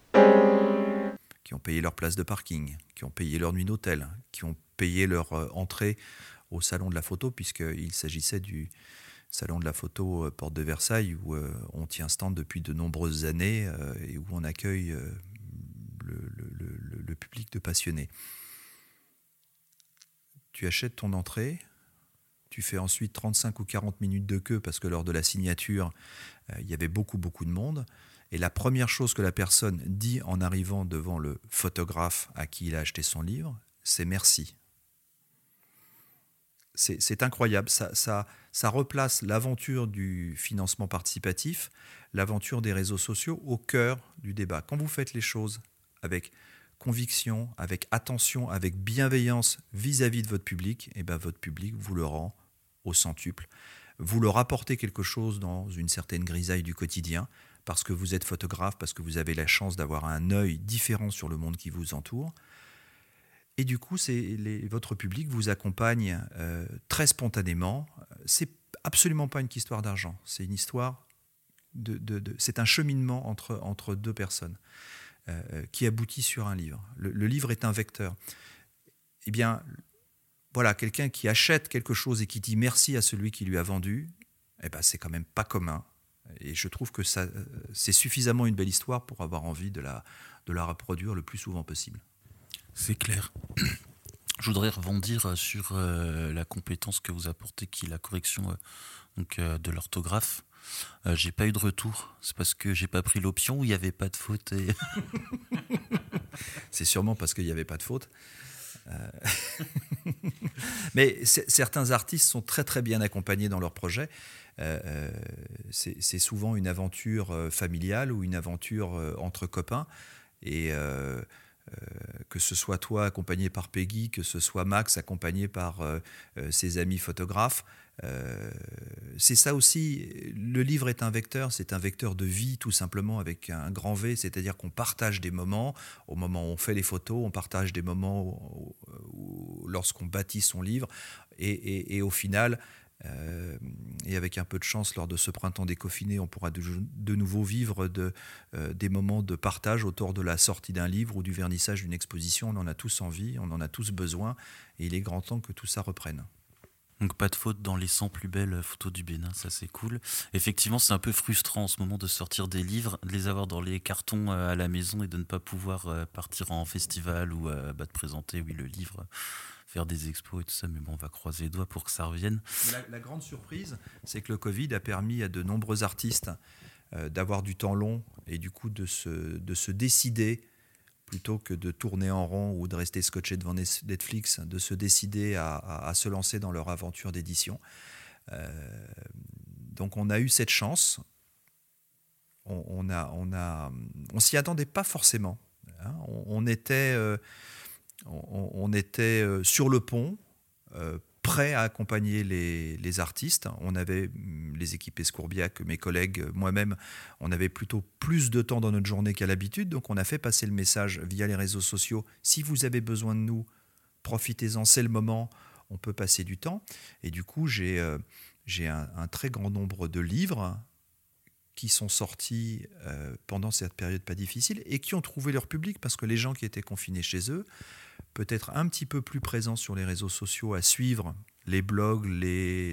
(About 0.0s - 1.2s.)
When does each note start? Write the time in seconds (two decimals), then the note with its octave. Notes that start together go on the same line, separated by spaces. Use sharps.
0.14 G3 G#3 C4 C#4 G#4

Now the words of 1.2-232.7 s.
qui ont payé leur place de parking, qui ont payé leur nuit d'hôtel, qui ont payé leur euh, entrée au salon de la photo, puisqu'il s'agissait du salon de la photo euh, Porte de Versailles, où euh, on tient stand depuis de nombreuses années et où on accueille le, public de passionnés. Tu achètes ton entrée, tu fais ensuite 35 ou 40 minutes de queue parce que lors de la signature, euh, il y avait beaucoup, beaucoup de monde. Et la première chose que la personne dit en arrivant devant le photographe à qui il a acheté son livre, c'est merci. C'est incroyable, ça, ça, ça replace l'aventure du financement participatif, l'aventure des réseaux sociaux au cœur du débat. Quand vous faites les choses avec conviction, avec attention, avec bienveillance vis-à-vis de votre public, et eh ben votre public vous le rend au centuple. Vous leur apportez quelque chose dans une certaine grisaille du quotidien, parce que vous êtes photographe, parce que vous avez la chance d'avoir un œil différent sur le monde qui vous entoure. Et du coup, les, votre public vous accompagne euh, très spontanément. C'est absolument pas une histoire d'argent, c'est une histoire de, c'est un cheminement entre, entre deux personnes. Euh, qui aboutit sur un livre. Le, livre est un vecteur. Eh bien, voilà, quelqu'un qui achète quelque chose et qui dit merci à celui qui lui a vendu, eh ben, c'est quand même pas commun. Et je trouve que ça, euh, c'est suffisamment une belle histoire pour avoir envie de la, de la reproduire le plus souvent possible. C'est clair. Je voudrais rebondir sur euh, la compétence que vous apportez, qui est la correction donc, de l'orthographe. Euh, j'ai pas eu de retour. C'est parce que j'ai pas pris l'option où il n'y avait pas de faute. C'est sûrement parce qu'il n'y avait pas de faute. Euh, mais certains artistes sont très très bien accompagnés dans leur projet. Euh, c'est souvent une aventure familiale ou une aventure entre copains. Et que ce soit toi accompagné par Peggy, que ce soit Max accompagné par ses amis photographes, euh, c'est ça aussi, le livre est un vecteur, c'est un vecteur de vie tout simplement avec un grand V, c'est-à-dire qu'on partage des moments, au moment où on fait les photos, on partage des moments lorsqu'on bâtit son livre, et, au final, euh, et avec un peu de chance, lors de ce printemps déconfiné, on pourra de, nouveau vivre euh, des moments de partage autour de la sortie d'un livre ou du vernissage d'une exposition. On en a tous envie, on en a tous besoin, et il est grand temps que tout ça reprenne. Donc pas de faute dans les 100 plus belles photos du Bénin, ça c'est cool. Effectivement, c'est un peu frustrant en ce moment de sortir des livres, de les avoir dans les cartons euh, à la maison et de ne pas pouvoir euh, partir en festival ou euh, bah, de présenter, oui, le livre, faire des expos et tout ça. Mais bon, on va croiser les doigts pour que ça revienne. La, grande surprise, c'est que le Covid a permis à de nombreux artistes d'avoir du temps long et du coup de se, de se décider plutôt que de tourner en rond ou de rester scotché devant Netflix, de se décider à, se lancer dans leur aventure d'édition. Euh, donc on a eu cette chance. On, a, on a, on s'y attendait pas forcément. Hein. On, était, euh, on, était euh, sur le pont, prêt à accompagner les, artistes. On avait mm, les équipes Escourbiac, mes collègues, moi-même, on avait plutôt plus de temps dans notre journée qu'à l'habitude, donc on a fait passer le message via les réseaux sociaux. Si vous avez besoin de nous, profitez-en, c'est le moment. on peut passer du temps. Et du coup, j'ai euh, un, très grand nombre de livres qui sont sortis euh, pendant cette période pas difficile et qui ont trouvé leur public parce que les gens qui étaient confinés chez eux, peut-être un petit peu plus présents sur les réseaux sociaux à suivre les blogs, les,